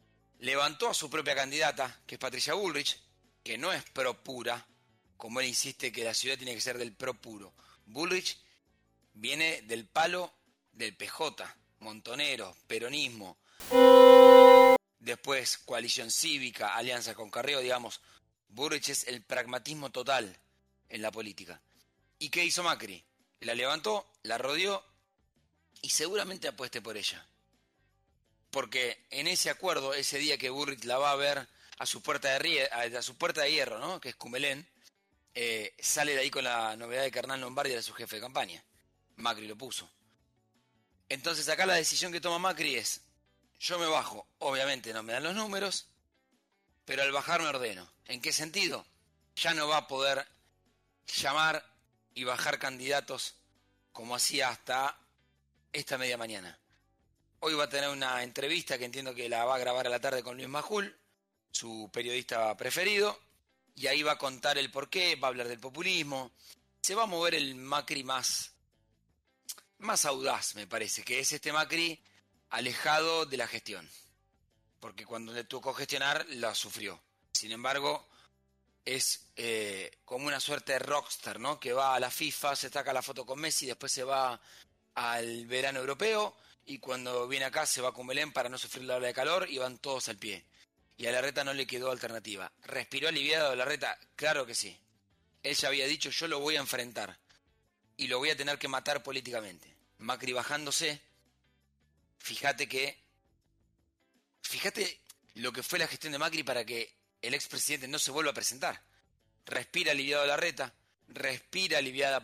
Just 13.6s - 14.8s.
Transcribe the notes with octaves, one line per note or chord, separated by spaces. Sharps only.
C4 B4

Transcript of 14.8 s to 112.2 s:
después Coalición Cívica, Alianza con Carreo, digamos, Burrich es el pragmatismo total en la política. ¿Y qué hizo Macri? La levantó, la rodeó y seguramente apueste por ella. Porque en ese acuerdo, ese día que Burrich la va a ver a su puerta de, a su puerta de hierro, ¿no? que es Cumelén, eh, sale de ahí con la novedad de Hernán Lombardi era su jefe de campaña. Macri lo puso. Entonces acá la decisión que toma Macri es, yo me bajo, obviamente no me dan los números, pero al bajar me ordeno. ¿En qué sentido? Ya no va a poder llamar y bajar candidatos como hacía hasta esta media mañana. Hoy va a tener una entrevista que entiendo que la va a grabar a la tarde con Luis Majul su periodista preferido, y ahí va a contar el porqué, va a hablar del populismo, se va a mover el Macri más, más audaz, me parece, que es este Macri alejado de la gestión. Porque cuando le tocó gestionar, la sufrió. Sin embargo, es eh, como una suerte de rockstar, ¿no? Que va a la FIFA, se saca la foto con Messi, después se va al verano europeo y cuando viene acá se va con Belén para no sufrir la ola de calor y van todos al pie. Y a la reta no le quedó alternativa. ¿Respiró aliviado la reta? Claro que sí. Él ya había dicho yo lo voy a enfrentar y lo voy a tener que matar políticamente. Macri bajándose, fíjate que... Fíjate lo que fue la gestión de Macri para que el expresidente no se vuelva a presentar. Respira aliviado la reta, respira aliviada